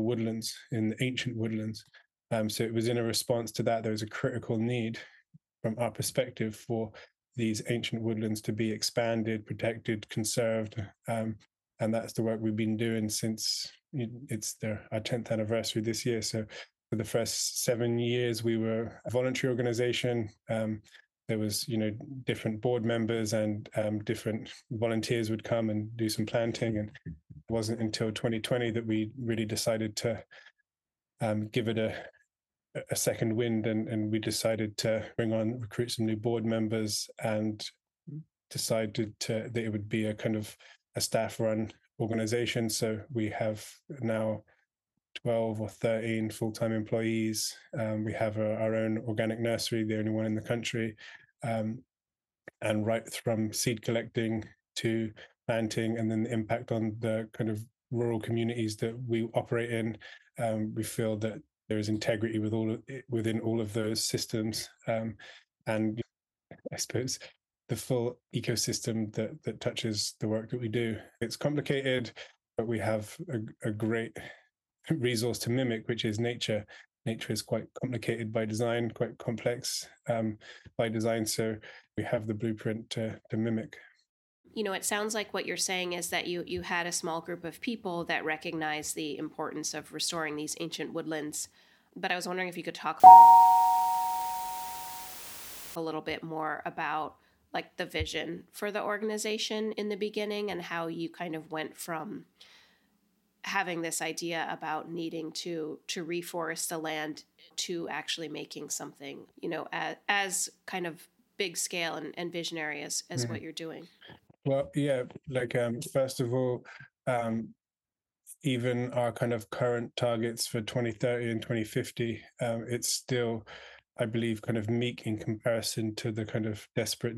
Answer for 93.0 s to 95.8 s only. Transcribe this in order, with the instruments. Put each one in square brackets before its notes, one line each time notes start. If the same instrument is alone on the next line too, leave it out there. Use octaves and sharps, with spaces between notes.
[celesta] F#5 A#5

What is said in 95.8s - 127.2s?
a little bit more about like the vision for the organization in the beginning and how you kind of went from having this idea about needing to to reforest the land to actually making something you know as, as kind of big scale and, and visionary as, as mm-hmm. what you're doing well yeah like um first of all um even our kind of current targets for 2030 and 2050 um it's still I believe, kind of meek in comparison to the kind of desperate